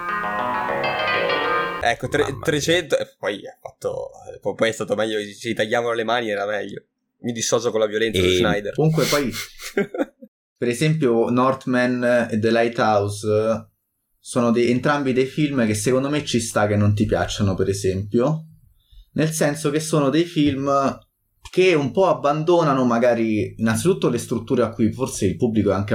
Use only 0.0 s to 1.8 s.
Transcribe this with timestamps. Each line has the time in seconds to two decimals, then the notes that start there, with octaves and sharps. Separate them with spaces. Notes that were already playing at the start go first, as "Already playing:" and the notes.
Already playing: F3
0.09 G#3
0.23 G#2
0.39 B2
0.54 F#3
0.69 C#2
0.84 G#2 C5
0.99 F3 C5
1.08 B4
1.14 A1 A#4
1.29 D3 A#4
1.44 F3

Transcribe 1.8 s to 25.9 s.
Ecco, tre, 300... E poi ha fatto... Poi è stato meglio, ci tagliavano le mani, era meglio. Mi dissocio con la violenza e... di Snyder. Comunque poi... per esempio, Northman e The Lighthouse sono dei, entrambi dei film che secondo me ci sta che non ti piacciono, per esempio, nel senso che sono dei film che un po' abbandonano magari innanzitutto le strutture a cui forse il pubblico è anche